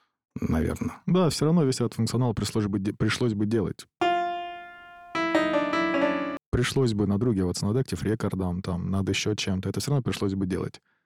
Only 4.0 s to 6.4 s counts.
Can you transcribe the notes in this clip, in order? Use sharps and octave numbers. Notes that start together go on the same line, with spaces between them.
F4
E4
D#4
D4
E4
C#4
D4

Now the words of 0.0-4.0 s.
наверное. Да, все равно весь этот функционал пришлось бы, пришлось бы делать.